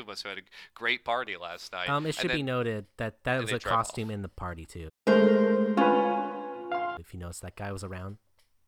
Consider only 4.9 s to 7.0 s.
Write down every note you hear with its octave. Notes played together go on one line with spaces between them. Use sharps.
G#3 A3 A#4 C5
C#4 F4 B4
F5 C6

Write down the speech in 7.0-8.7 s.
If you notice, that guy was around.